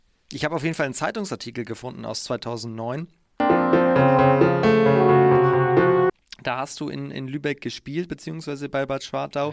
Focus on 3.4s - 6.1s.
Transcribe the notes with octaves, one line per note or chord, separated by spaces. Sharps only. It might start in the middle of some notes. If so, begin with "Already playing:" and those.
Already playing: A#3 C4 D4
F3
F3
C#3
C#3
F3
A3
C#3
F#4
C#3
C3
C3
F3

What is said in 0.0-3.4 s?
Ich habe auf jeden Fall einen Zeitungsartikel gefunden aus 2009.